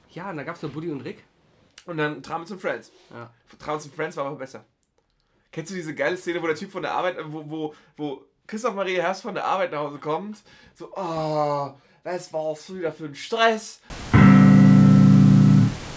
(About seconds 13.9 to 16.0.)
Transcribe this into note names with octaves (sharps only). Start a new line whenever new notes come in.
A#2 D3 D#3 G3 C4